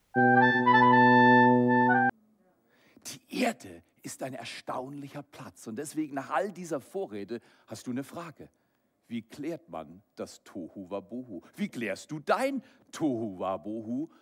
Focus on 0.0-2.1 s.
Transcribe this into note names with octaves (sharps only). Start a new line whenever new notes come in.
B2 G5
G5
A5
B2
B5
A5
B5
A5
A5
F#5
G5